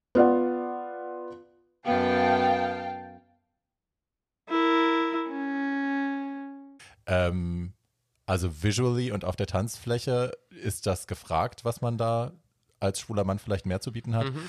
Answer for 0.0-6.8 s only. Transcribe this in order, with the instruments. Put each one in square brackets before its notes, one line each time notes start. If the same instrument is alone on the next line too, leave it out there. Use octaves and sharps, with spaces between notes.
[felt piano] B3 F4 D5 F#5
[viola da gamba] F#2 B3 [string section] F5 G5 A5
[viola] E4 A#4
C#4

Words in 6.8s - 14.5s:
ähm, also visually und auf der Tanzfläche ist das gefragt, was man da als schwuler Mann vielleicht mehr zu bieten hat.